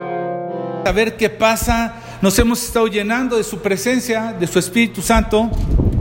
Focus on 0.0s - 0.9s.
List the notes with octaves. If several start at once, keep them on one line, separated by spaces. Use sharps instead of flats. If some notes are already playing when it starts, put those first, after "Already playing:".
Already playing: C#3 F3 F#3 A#3
C3 E3 G3 C4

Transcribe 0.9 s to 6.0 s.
a ver qué pasa, nos hemos estado llenando de su presencia, de su Espíritu Santo,